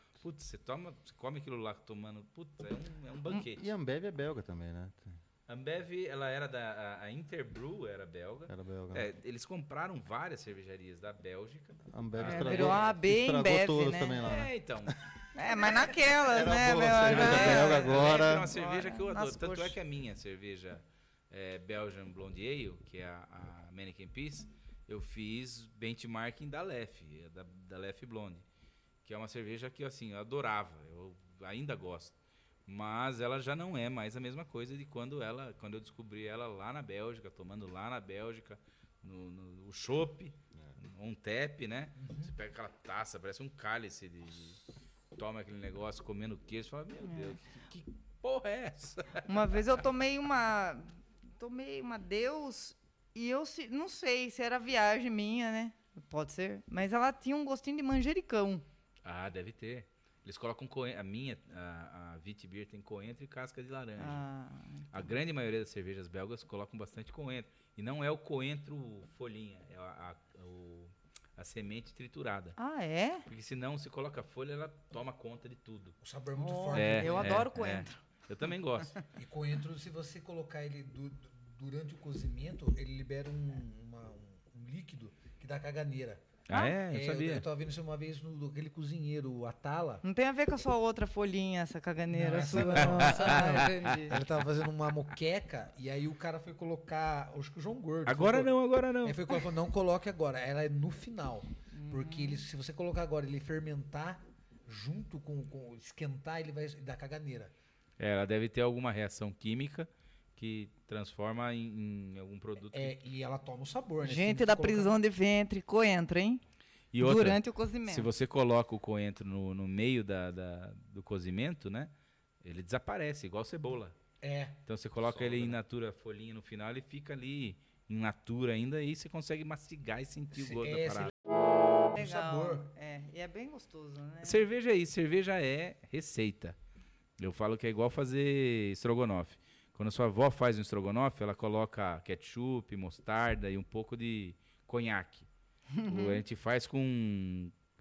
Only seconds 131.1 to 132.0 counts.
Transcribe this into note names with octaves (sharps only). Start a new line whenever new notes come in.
A#2 E3 A3 E4 G#4